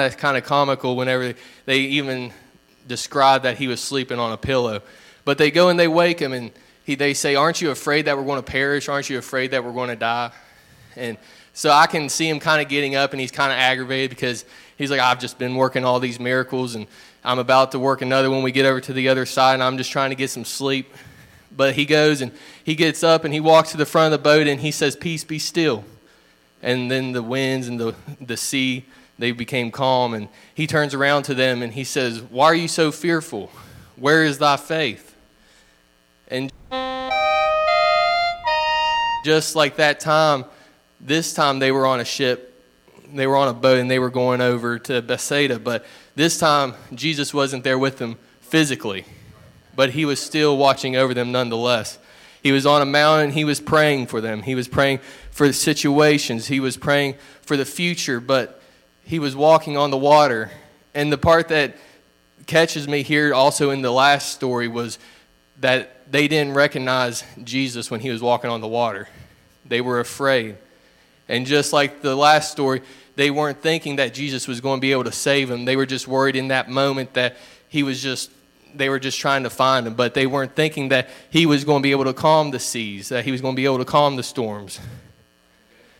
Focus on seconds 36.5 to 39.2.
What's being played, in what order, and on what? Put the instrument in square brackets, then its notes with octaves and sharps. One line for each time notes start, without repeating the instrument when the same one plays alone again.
[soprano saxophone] C4
[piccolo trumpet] D#5 [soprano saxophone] G5
[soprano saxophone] F5
[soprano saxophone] D#5 [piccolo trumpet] A#5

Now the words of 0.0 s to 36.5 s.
that kind of comical whenever they even describe that he was sleeping on a pillow. But they go and they wake him, and he, they say, Aren't you afraid that we're going to perish? Aren't you afraid that we're going to die? And so I can see him kind of getting up, and he's kind of aggravated because he's like, I've just been working all these miracles, and I'm about to work another when we get over to the other side, and I'm just trying to get some sleep. But he goes and he gets up and he walks to the front of the boat and he says, Peace be still. And then the winds and the, the sea they became calm. And he turns around to them and he says, Why are you so fearful? Where is thy faith? And